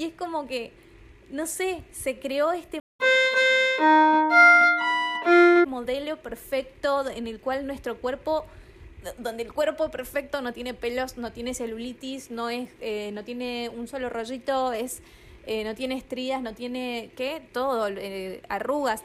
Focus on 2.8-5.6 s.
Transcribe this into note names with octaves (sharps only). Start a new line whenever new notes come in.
C5
C5
D#4
F5
B5
F4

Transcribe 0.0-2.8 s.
es como que, no sé, se creó este